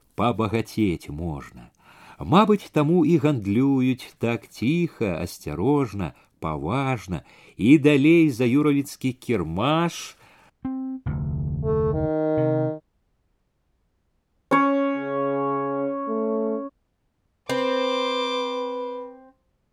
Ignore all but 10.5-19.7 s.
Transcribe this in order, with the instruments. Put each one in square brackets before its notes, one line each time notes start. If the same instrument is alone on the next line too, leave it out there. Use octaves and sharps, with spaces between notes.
[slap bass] C4
F1 D2
[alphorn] A3
D#3
[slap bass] C3
[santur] C#4 C#5
[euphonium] C#3
A3
[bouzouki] C4 [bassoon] B4 [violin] C5 D6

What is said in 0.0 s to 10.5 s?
пабагацець можна. Мабыць, таму і гандлююць так ціха, асцярожна, паважна, і далей за юравіцкі кірмаш